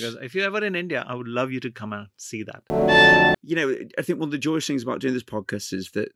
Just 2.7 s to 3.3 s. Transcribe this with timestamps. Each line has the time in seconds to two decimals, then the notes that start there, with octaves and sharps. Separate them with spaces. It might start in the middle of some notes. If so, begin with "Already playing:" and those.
Already playing: F2 D3 F#3 A3
2.89 A5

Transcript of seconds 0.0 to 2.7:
Because if you're ever in India, I would love you to come and see that.